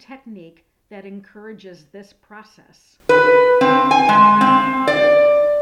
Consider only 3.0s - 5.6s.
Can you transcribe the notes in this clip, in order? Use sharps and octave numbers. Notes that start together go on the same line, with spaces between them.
B4
C4
G#5
G#3
C4
D5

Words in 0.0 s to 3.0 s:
technique that encourages this process.